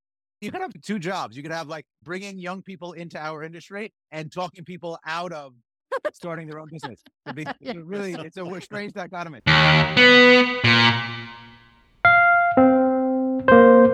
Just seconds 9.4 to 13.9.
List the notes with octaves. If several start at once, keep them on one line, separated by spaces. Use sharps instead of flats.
D#2
B3
A#2
F5
C4
A#3 C5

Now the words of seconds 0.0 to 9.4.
you could have two jobs. You could have like bringing young people into our industry and talking people out of starting their own business. It'd be, yeah. really, it's a strange dichotomy.